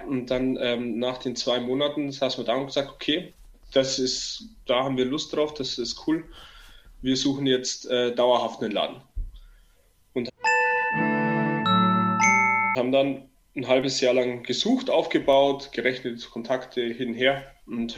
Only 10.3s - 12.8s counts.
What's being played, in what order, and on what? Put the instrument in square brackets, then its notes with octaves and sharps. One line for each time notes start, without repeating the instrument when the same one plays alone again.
[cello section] B4 [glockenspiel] A5 A6 E7
[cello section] D3 E3 A3
[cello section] A2 F#3 [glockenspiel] E6
[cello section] G3 [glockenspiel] A5 C7 C#7